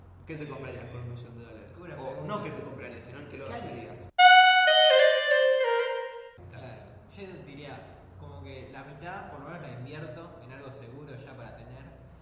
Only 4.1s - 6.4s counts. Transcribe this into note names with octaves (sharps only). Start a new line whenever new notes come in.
F#5
D#5
C5
D5
C5
C5
A#4
C5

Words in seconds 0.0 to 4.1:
¿Qué te comprarías con un millón de dólares? O no que te comprarías, sino en que lo gastarías.